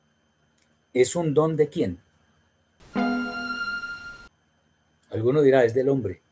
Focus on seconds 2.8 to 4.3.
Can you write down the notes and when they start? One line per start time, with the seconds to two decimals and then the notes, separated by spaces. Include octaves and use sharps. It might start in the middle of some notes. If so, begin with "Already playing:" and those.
2.96 G#3 B3 F5 F6